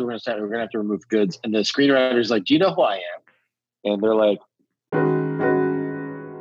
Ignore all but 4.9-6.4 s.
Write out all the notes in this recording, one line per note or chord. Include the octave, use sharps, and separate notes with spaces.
D#3 G#3 C#4 F#4 B4
D#3 G#3 C#4 F#4 B4